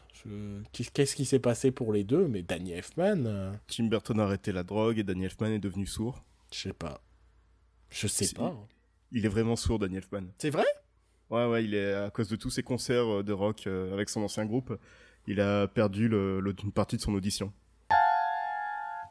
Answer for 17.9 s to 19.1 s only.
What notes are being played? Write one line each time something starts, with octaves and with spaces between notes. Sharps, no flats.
F5 F#5 G#5 A5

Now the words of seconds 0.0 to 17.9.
Je- Qu'est-ce qui s'est passé pour les deux? Mais Danny Elfman, euh, Tim Burton a arrêté la drogue et Danny Elfman est devenu sourd. je sais pas. Je sais pas. Il est vraiment sourd, Danny Elfman. C'est vrai? Ouais, ouais, il est à cause de tous ses concerts euh, de rock euh, avec son ancien groupe, il a perdu le, le- une partie de son audition.